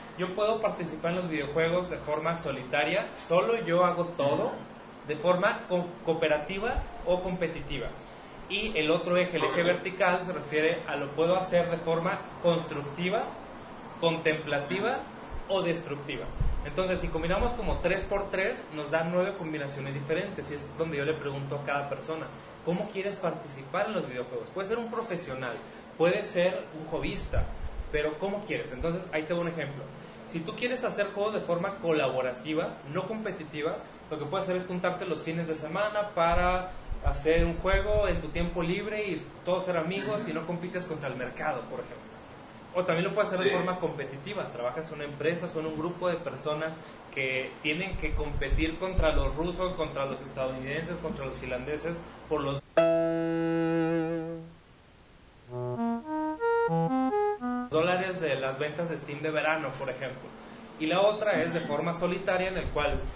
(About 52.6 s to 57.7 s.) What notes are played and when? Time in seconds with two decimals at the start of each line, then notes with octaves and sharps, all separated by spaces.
52.77 E3 E5
55.47 B2
55.76 A#3
56.02 D#4
56.39 A#4
56.69 E3
56.89 C4
57.11 G#4
57.40 B3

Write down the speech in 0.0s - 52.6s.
yo puedo participar en los videojuegos de forma solitaria, solo yo hago todo, de forma cooperativa o competitiva. Y el otro eje, el eje vertical, se refiere a lo puedo hacer de forma constructiva, contemplativa o destructiva. Entonces, si combinamos como 3x3, nos dan 9 combinaciones diferentes. Y es donde yo le pregunto a cada persona, ¿cómo quieres participar en los videojuegos? Puede ser un profesional, puede ser un hobbyista, pero ¿cómo quieres? Entonces, ahí te doy un ejemplo. Si tú quieres hacer juegos de forma colaborativa, no competitiva, lo que puedes hacer es juntarte los fines de semana para hacer un juego en tu tiempo libre y todos ser amigos y no compites contra el mercado, por ejemplo. O también lo puedes hacer de forma competitiva. Trabajas en una empresa, son un grupo de personas que tienen que competir contra los rusos, contra los estadounidenses, contra los finlandeses por los